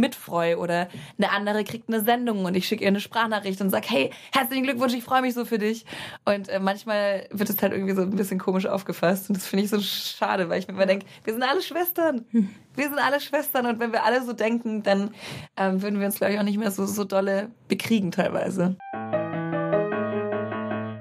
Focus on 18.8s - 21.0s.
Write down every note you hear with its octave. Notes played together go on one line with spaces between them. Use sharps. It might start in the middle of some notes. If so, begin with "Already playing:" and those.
Already playing: G5
A2
E3 D#5
E3
E3 D5
G#3 D#5
A2
G#3
A2
A2
A2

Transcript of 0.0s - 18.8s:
mitfreue oder eine andere kriegt eine Sendung und ich schicke ihr eine Sprachnachricht und sag, hey, herzlichen Glückwunsch, ich freue mich so für dich. Und äh, manchmal wird es halt irgendwie so ein bisschen komisch aufgefasst und das finde ich so schade, weil ich mir immer denke, wir sind alle Schwestern. Wir sind alle Schwestern und wenn wir alle so denken, dann ähm, würden wir uns, glaube ich, auch nicht mehr so, so dolle bekriegen teilweise.